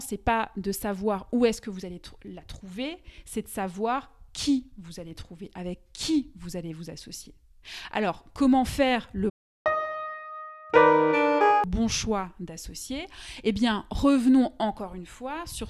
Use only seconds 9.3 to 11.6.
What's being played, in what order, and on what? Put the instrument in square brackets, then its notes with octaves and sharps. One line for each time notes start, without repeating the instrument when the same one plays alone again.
[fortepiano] D#5
[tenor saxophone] D#3 [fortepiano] A#4 B4 D5
[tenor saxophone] D4
G#4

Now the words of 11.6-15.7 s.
bon choix d'associer Eh bien, revenons encore une fois sur